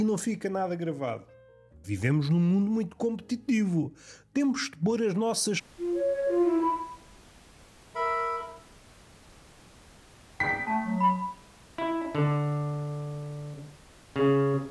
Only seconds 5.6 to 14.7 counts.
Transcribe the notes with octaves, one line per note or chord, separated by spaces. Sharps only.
F4
C#5
C#5
F4
E4
B5
A#4 E5 B5
G5 B6
A3 A5
F#3
B5
E4
D3
C#3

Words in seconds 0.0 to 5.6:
não fica nada gravado. Vivemos num mundo muito competitivo. Temos de pôr as nossas